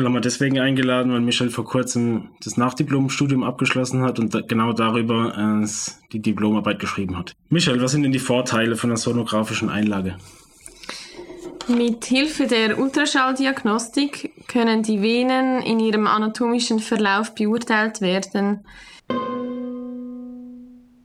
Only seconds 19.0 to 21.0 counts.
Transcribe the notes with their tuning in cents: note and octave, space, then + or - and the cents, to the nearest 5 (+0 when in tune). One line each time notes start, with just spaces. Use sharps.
B3 +0 C5 +0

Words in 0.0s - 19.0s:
haben wir deswegen eingeladen, weil Michelle vor kurzem das Nachdiplomstudium abgeschlossen hat und genau darüber äh, die Diplomarbeit geschrieben hat. Michelle, was sind denn die Vorteile von einer sonografischen Einlage? Mit Hilfe der Ultraschalldiagnostik können die Venen in ihrem anatomischen Verlauf beurteilt werden.